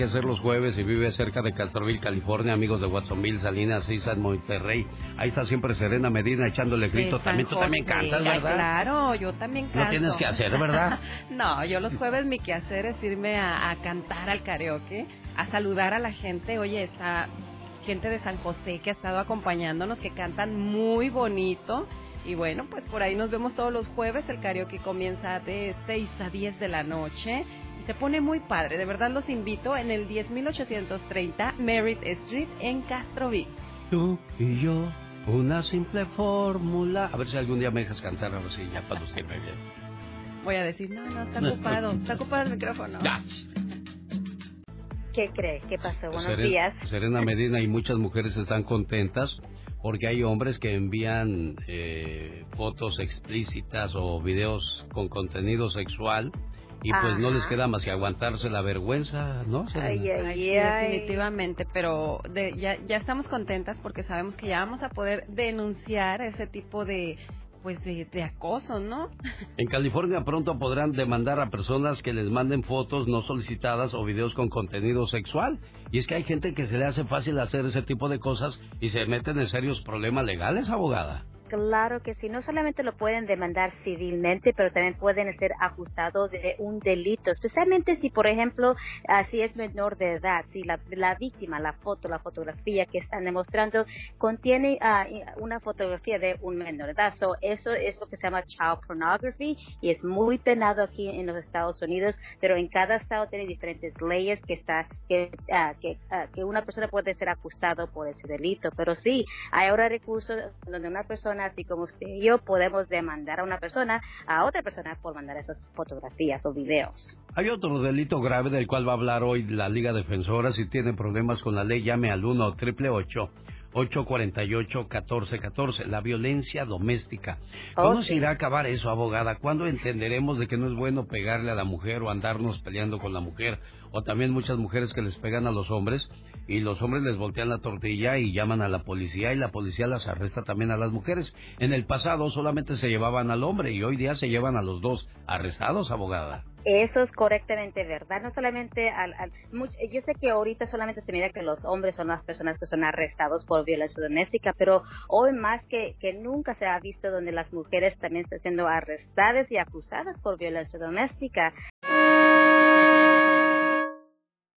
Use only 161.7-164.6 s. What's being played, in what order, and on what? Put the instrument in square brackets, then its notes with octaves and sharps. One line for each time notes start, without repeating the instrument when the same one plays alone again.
[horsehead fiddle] D#4 C#5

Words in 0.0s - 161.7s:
hacer los jueves y vive cerca de Castroville, California, amigos de Watsonville, Salinas, Islas, Monterrey, ahí está siempre Serena Medina echándole gritos. De También tú también cantas, ¿verdad? Claro, yo también canto. No tienes que hacer, ¿verdad? no, yo los jueves mi quehacer es irme a, a cantar al karaoke, a saludar a la gente. Oye, esta gente de San José que ha estado acompañándonos, que cantan muy bonito. Y bueno, pues por ahí nos vemos todos los jueves. El karaoke comienza de 6 a 10 de la noche. Y se pone muy padre. De verdad los invito en el 10830 Merritt Street en Castroville. Tú y yo, una simple fórmula. A ver si algún día me dejas cantar, a ver si ya para lucirme bien. Voy a decir, no, no, está ocupado. Está ocupado el micrófono. ¿Qué crees? ¿Qué pasó? Buenos Seren- días. Serena Medina y muchas mujeres están contentas porque hay hombres que envían eh, fotos explícitas o videos con contenido sexual y pues no les queda más que aguantarse la vergüenza, ¿no? Serena? Ay, ay, Ay, sí, ay. definitivamente, pero de- ya, ya estamos contentas porque sabemos que ya vamos a poder denunciar ese tipo de, pues de, de acoso, ¿no? En California pronto podrán demandar a personas que les manden fotos no solicitadas o videos con contenido sexual. Y es que hay gente que se le hace fácil hacer ese tipo de cosas y se meten en serios problemas legales, abogada. Claro que sí, no solamente lo pueden demandar civilmente, pero también pueden ser acusados de un delito, especialmente si, por ejemplo, si es menor de edad, si la, la víctima, la foto, la fotografía que están demostrando contiene ah, una fotografía de un menor de edad. So, eso es lo que se llama child pornography y es muy penado aquí en los Estados Unidos, pero en cada estado tiene diferentes leyes que está que ah, que, ah, que una persona puede ser acusado por ese delito. Pero sí, hay ahora recursos donde una persona, así como usted y yo, podemos demandar a una persona, a otra persona por mandar esas fotografías o videos. Hay otro delito grave del cual va a hablar hoy la Liga Defensora. Si tiene problemas con la ley, llame al 1 888 848 1414 la violencia doméstica. ¿Cómo se irá a acabar eso, abogada? ¿Cuándo entenderemos de que no es bueno pegarle a la mujer o andarnos peleando con la mujer? O también muchas mujeres que les pegan a los hombres y los hombres les voltean la tortilla y llaman a la policía y la policía las arresta también a las mujeres. En el pasado solamente se llevaban al hombre y hoy día se llevan a los dos arrestados, abogada. Eso es correctamente verdad. No solamente al, al- much- yo sé que ahorita solamente se mira que los hombres son las personas que son arrestados por violencia doméstica, pero hoy más que, que nunca se ha visto donde las mujeres también están siendo arrestadas y acusadas por violencia doméstica.